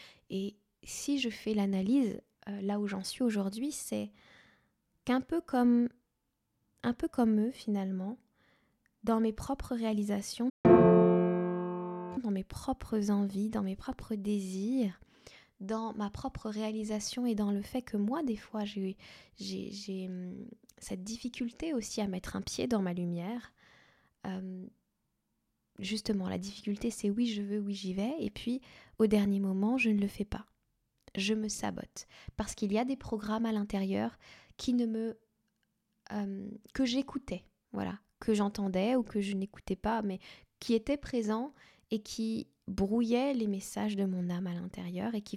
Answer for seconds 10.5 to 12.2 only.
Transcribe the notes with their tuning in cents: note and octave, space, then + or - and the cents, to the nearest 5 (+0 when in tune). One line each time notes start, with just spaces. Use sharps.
F3 +30 A3 +0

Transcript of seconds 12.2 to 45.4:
dans mes propres envies, dans mes propres désirs, dans ma propre réalisation et dans le fait que moi, des fois, j'ai hum, cette difficulté aussi à mettre un pied dans ma lumière. Hum, justement, la difficulté, c'est oui, je veux, oui, j'y vais. Et puis, au dernier moment, je ne le fais pas. Je me sabote. Parce qu'il y a des programmes à l'intérieur qui ne me. Hum, que j'écoutais. Voilà. Que j'entendais ou que je n'écoutais pas, mais qui étaient présents et qui brouillait les messages de mon âme à l'intérieur et qui